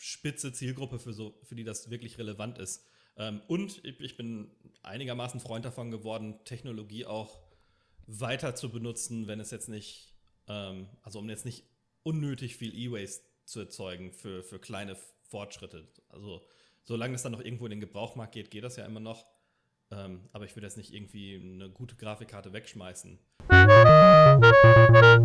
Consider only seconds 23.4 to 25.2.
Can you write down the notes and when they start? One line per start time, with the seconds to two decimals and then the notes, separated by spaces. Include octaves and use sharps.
23.51 F#2 F#4
23.64 G#2 C#5
23.76 A#2
23.85 D#3 D#5
24.02 F#3
24.13 D#3
24.26 C#3
24.39 A#2 A#4
24.51 C#5
24.64 A#2
24.76 A#2
24.89 A#2 C#5
25.02 A#4